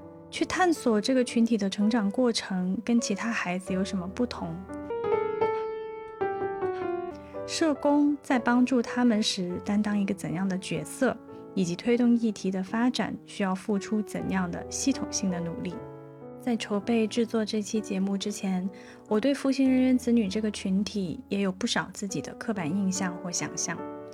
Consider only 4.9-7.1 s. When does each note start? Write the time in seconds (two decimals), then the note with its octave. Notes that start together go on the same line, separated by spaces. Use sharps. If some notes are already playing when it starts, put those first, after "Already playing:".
Already playing: A#4
5.04 G#4
5.12 A4
5.41 A4
6.21 G4
6.41 G4
6.62 F#4
6.82 F4